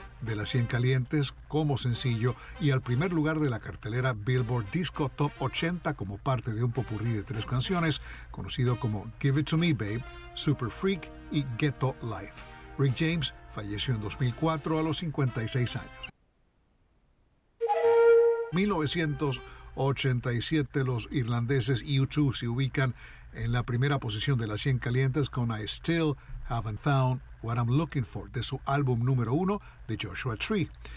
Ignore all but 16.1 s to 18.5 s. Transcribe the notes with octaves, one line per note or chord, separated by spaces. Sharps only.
A#4
G#5
E5
A#4